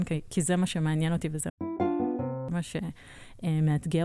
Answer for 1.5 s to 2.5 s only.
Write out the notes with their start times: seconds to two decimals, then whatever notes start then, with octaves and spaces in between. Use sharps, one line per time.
1.61 E4
1.80 D4 F4 F5
1.99 B3
2.19 C3